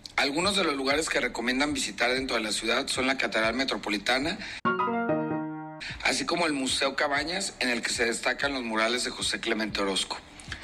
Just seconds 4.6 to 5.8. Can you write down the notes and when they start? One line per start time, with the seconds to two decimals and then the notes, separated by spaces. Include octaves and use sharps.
4.65 F#3 C#6 F6
4.79 B5 D#6
4.87 A#3
4.93 F5
5.09 D#3 D#5
5.30 D#3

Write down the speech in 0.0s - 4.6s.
Algunos de los lugares que recomiendan visitar dentro de la ciudad son la Catedral Metropolitana,